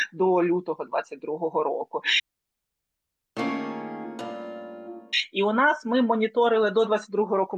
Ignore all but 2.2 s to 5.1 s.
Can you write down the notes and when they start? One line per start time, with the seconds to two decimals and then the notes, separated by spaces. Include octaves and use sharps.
3.37 D#3 A3 A#3 C#4 F4 G#4
4.19 G2 F4